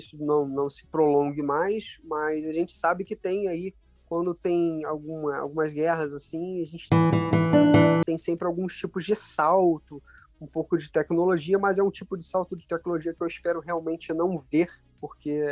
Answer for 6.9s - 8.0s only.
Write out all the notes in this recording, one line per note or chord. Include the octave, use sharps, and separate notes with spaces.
E3
E3
E3
D4
E3